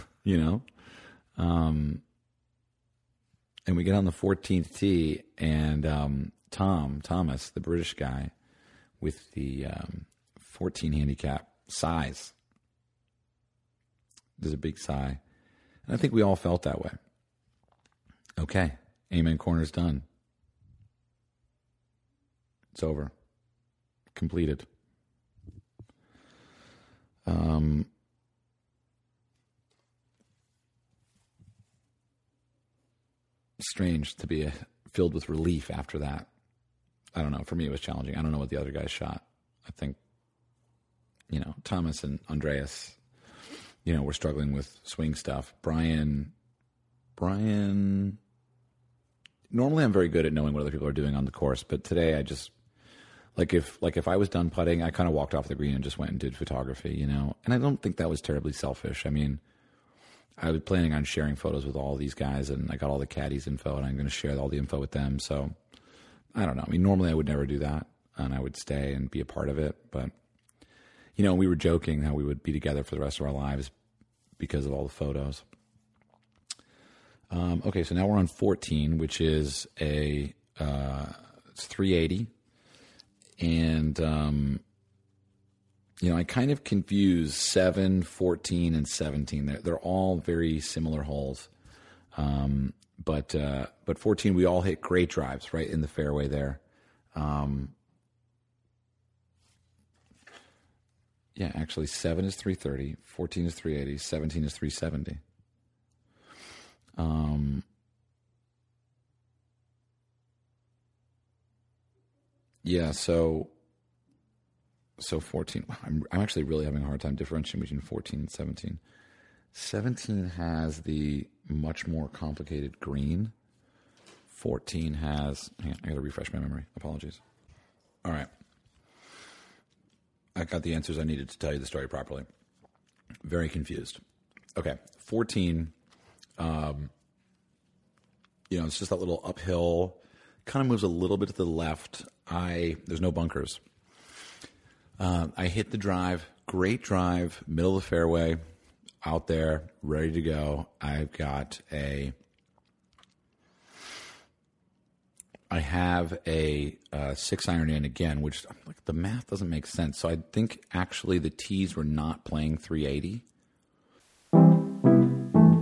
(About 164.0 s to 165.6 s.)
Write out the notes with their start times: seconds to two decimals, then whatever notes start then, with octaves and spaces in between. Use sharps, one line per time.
164.33 E3 G3 C4
164.84 C3 G3 B3 E4
165.34 G2 E3 A3